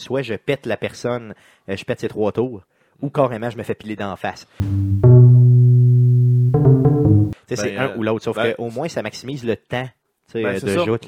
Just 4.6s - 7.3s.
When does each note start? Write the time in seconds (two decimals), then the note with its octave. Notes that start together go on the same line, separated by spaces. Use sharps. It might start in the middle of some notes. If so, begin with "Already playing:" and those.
Already playing: G2
5.04 B2
6.54 D3
6.65 C3
6.85 D3
7.05 G#2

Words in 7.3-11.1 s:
Tu sais, Ben, c'est un euh, ou l'autre. Sauf ben- qu'au moins, ça maximise le temps Ben, euh, de joute.